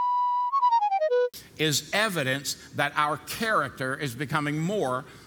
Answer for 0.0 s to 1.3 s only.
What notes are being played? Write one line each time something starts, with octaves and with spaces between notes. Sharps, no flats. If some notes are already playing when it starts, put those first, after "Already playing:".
Already playing: B5
C#6
B5
A#5
G#5
G5
D#5
B4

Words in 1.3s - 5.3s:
is evidence that our character is becoming more